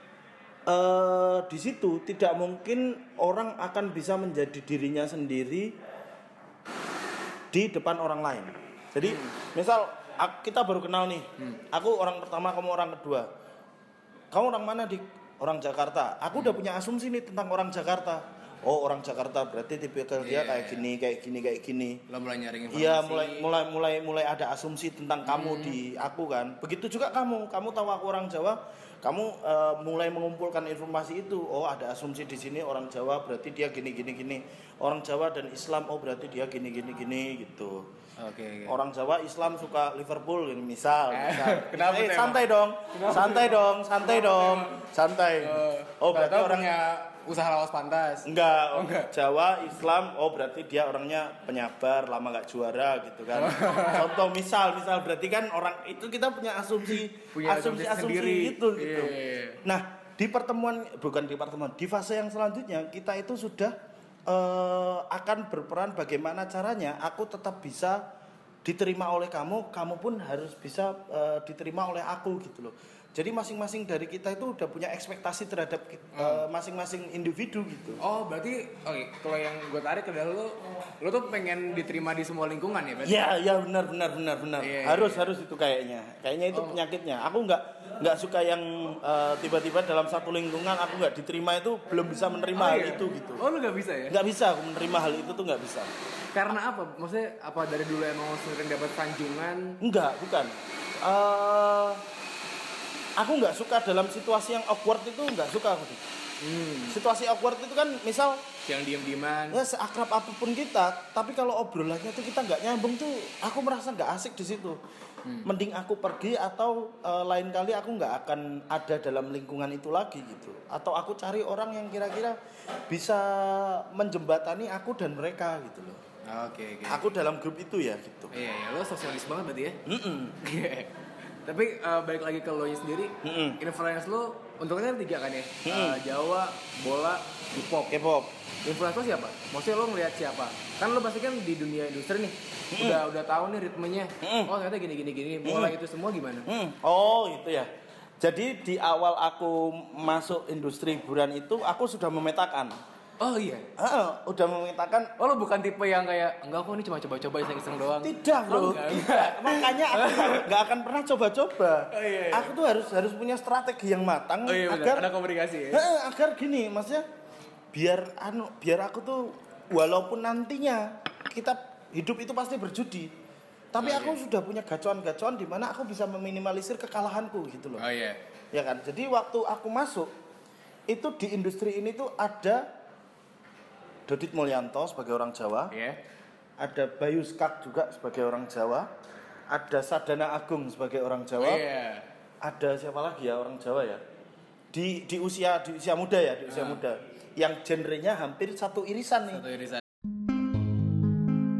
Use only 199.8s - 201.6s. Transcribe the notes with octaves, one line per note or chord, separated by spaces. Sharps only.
G#3
C4
G#2
D#3
G#3
C4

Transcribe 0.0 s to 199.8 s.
eh, di situ tidak mungkin orang akan bisa menjadi dirinya sendiri di depan orang lain. Jadi misal ak- kita baru kenal nih, aku orang pertama, kamu orang kedua. Kamu orang mana di orang Jakarta? Aku udah punya asumsi nih tentang orang Jakarta. Oh orang Jakarta berarti tipikal dia Iya, kayak iya. gini, kayak gini, kayak gini. Lo mulai nyari informasi. Iya mulai mulai mulai mulai ada asumsi tentang kamu di aku kan. Begitu juga kamu. Kamu tahu aku orang Jawa, kamu eh, mulai mengumpulkan informasi itu. Oh ada asumsi di sini orang Jawa berarti dia gini gini gini. Orang Jawa dan Islam oh berarti dia gini gini gini gitu. Oke. oke. Orang Jawa Islam suka Liverpool misal. Eh, misal. kenapa Eh, santai dong, santai dong, santai dong, santai. Oh berarti berarti orang punya usaha lawas pantas. Enggak, Oh, enggak. Jawa, Islam, oh berarti dia orangnya penyabar, lama nggak juara gitu kan. Contoh misal, misal berarti kan orang itu kita punya asumsi, Punya asumsi asumsi, asumsi sendiri. gitu gitu. Iya, iya, iya. Nah di pertemuan bukan di pertemuan, di fase yang selanjutnya kita itu sudah eh, akan berperan bagaimana caranya aku tetap bisa diterima oleh kamu, kamu pun harus bisa eh, diterima oleh aku gitu loh. Jadi masing-masing dari kita itu udah punya ekspektasi terhadap ki- eh, masing-masing individu gitu. Oh, berarti oke, kalau yang gue tarik adalah lo lo tuh pengen diterima di semua lingkungan ya, berarti? Ya, ya benar benar benar benar. Iya, iya, harus harus itu kayaknya. Kayaknya itu Oh. penyakitnya. Aku nggak nggak suka yang eh, tiba-tiba dalam satu lingkungan aku nggak diterima itu belum bisa menerima Oh, hal iya? itu gitu. Oh, lo gak bisa ya? Nggak bisa aku menerima hal itu tuh nggak bisa. Karena apa? Maksudnya apa dari dulu emang sering dapat sanjungan? Enggak, bukan. Eh aku nggak suka dalam situasi yang awkward itu nggak suka aku. Hmm. Situasi awkward itu kan misal Yang diem-dieman. ya seakrab apa pun kita, tapi kalau obrolannya tuh kita nggak nyambung tuh, aku merasa nggak asik di situ. Mending aku pergi atau eh, lain kali aku nggak akan ada dalam lingkungan itu lagi gitu. Atau aku cari orang yang kira-kira bisa menjembatani aku dan mereka gitu loh. Oke, oke. Aku dalam grup itu ya gitu. Iya, iya, lo sosialis banget berarti ya? Mm-mm. Tapi eh, balik lagi ke lo sendiri, Mm-mm. influence lo untuknya kan tiga kan ya? Mm-mm. Eh, Jawa, bola, hip hop. K-pop. Influence lo siapa? Maksudnya lo ngeliat siapa? Kan lo pasti kan di dunia industri nih, udah udah tahu nih ritmenya. Mm-mm. Oh ternyata gini gini gini. Bola itu semua gimana? Hmm, Oh itu ya. Jadi di awal aku masuk industri hiburan itu aku sudah memetakan. Oh iya. Heeh, udah memetakan Oh lo bukan tipe yang kayak enggak kok ini cuma coba-coba iseng-iseng doang. Tidak Oh, bro, enggak. Tidak. makanya aku nggak akan pernah coba-coba. Oh, iya, iya. Aku tuh harus harus punya strategi yang matang Oh iya benar, agar ada komunikasi ya. Heeh, agar gini, maksudnya biar anu biar aku tuh walaupun nantinya kita hidup itu pasti berjudi, tapi Oh, aku iya. sudah punya gacuan-gacuan di mana aku bisa meminimalisir kekalahanku gitu loh. Oh iya. Ya kan? Jadi waktu aku masuk itu di industri ini tuh ada Dodit Mulyanto sebagai orang Jawa, Iya. ada Bayu Skak juga sebagai orang Jawa, ada Sadana Agung sebagai orang Oh Jawa, iya. ada siapa lagi ya orang Jawa ya? Di di usia di usia muda ya, di usia Ah. muda. Yang genrenya hampir satu irisan nih. Satu irisan.